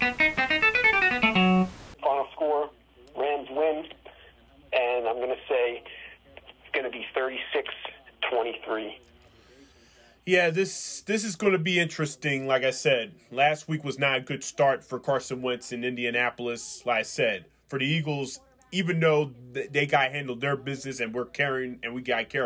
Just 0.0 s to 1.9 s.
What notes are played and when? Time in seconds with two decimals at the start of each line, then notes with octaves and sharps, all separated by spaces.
0.02 B3
0.20 D#4
0.38 C4
0.50 D#4
0.62 A4
0.75 B4
0.84 A4
0.93 G4
1.02 F#4
1.11 B3
1.23 A3
1.35 F#3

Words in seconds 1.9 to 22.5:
Final score: Rams win, and I'm going to say going to be 36-23. Yeah, this this is going to be interesting. Like I said, last week was not a good start for Carson Wentz in Indianapolis. Like I said, for the Eagles, even though they got handled their business and we're caring and we got to care